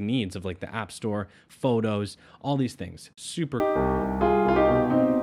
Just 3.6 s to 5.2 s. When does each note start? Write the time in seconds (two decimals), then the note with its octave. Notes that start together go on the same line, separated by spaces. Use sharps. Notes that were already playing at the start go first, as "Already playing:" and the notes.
Already playing: D#4 G4
3.75 C2
3.99 C2
4.21 G3 F4 G#4
4.45 C2 F4
4.56 D#4 G4
4.68 B2
4.90 B2 C4 D#4